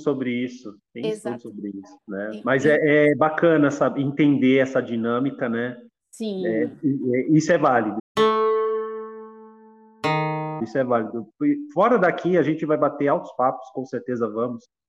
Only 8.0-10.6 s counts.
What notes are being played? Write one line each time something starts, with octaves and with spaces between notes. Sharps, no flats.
A3
D#3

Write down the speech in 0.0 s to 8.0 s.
sobre isso, tem Exato. estudo sobre isso, né? Mas é, é bacana sabe, entender essa dinâmica, né? Sim. É, isso é válido,